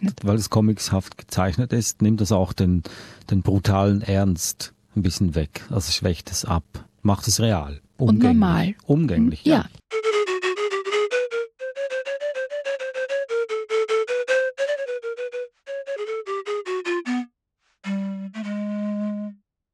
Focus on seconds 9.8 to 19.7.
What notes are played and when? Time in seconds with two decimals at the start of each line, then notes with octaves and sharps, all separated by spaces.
9.92 A4
10.03 A4
10.12 G#4
10.27 F#4
10.42 F#4
10.56 G#4
10.71 G4
10.85 G4
10.91 G#4
11.11 B4
11.31 A#4
11.60 C5
11.75 C#5
11.90 C5
12.05 C#5
12.20 D5
12.35 C5
12.50 D5
12.65 C#5
12.80 C5
12.94 C5
13.09 C#5
13.29 A#4
13.49 A4
13.69 A4
13.89 A4
14.08 B4
14.28 C5
14.58 C#5
14.67 D5
14.77 C#5
14.87 B4
15.02 A#4
15.17 B4
15.32 B4
15.67 C#5
15.86 C#5
15.97 G#4
16.06 A4
16.26 G4
16.46 G#4
16.66 F#4
16.85 F4
17.06 B3
17.85 G3
18.34 A3
18.44 G#3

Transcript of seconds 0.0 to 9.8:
damit, weil es comicshaft gezeichnet ist, nimmt das auch den, den brutalen Ernst ein bisschen weg. Also schwächt es ab, macht es real. Und Umgänglich. normal. Umgänglich, Ja, ja.